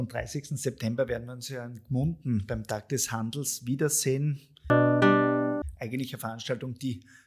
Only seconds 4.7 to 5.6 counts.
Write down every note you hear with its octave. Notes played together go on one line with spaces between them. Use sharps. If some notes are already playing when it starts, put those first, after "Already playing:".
Already playing: B2 D4
G3 D4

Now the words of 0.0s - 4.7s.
und 30. September werden wir uns ja in Gmunden beim Tag des Handels wiedersehen